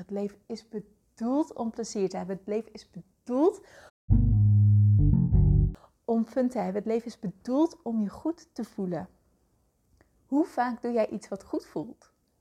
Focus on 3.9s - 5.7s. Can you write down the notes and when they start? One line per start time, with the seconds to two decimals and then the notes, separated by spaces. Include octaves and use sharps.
4.10 G1 B2 A3 B3
4.32 G#2
4.99 G1 D3
5.13 C3 F3 A3
5.31 D1 G1 D3 F#3